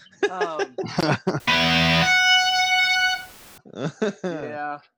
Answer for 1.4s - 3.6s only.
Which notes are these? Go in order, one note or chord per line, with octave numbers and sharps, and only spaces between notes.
E2 B3
F#5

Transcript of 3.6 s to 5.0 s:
yeah.